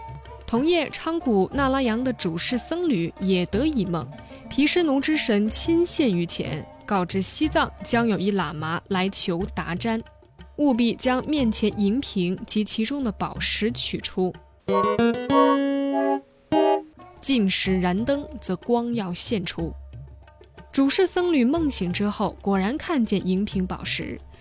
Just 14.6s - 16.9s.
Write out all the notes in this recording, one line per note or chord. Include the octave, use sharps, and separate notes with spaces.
G3 B4 D#5 A#5 C#6
G#3
A#3
B3
C#4 B4 D#5 A#5 C#6
G4 C#5 E5 G#5
D#4 G4 C#5 E5 G#5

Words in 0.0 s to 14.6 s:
同夜，昌古纳拉扬的主事僧侣也得一梦，毗湿奴之神亲现于前，告知西藏将有一喇嘛来求达瞻，务必将面前银瓶及其中的宝石取出。